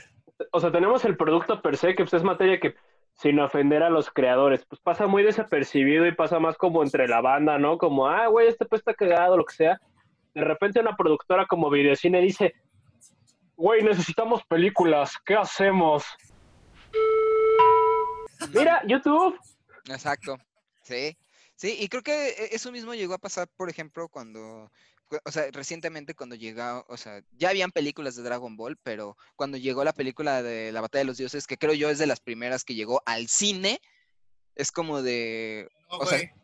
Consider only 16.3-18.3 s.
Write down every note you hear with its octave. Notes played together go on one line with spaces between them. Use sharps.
A4
B5